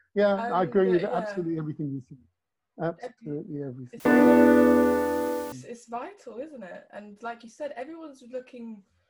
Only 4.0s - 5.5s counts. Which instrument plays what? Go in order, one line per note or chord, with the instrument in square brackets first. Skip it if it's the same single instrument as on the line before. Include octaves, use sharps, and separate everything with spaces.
[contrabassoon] E2 [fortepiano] B3 D4